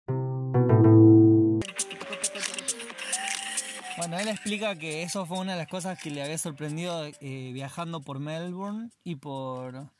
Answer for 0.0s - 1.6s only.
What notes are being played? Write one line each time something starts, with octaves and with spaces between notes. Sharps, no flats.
C3
B2
A2
A2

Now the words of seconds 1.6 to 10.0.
el. Bueno, él explica que eso fue una de las cosas que le había sorprendido eh, viajando por Melbourne y por,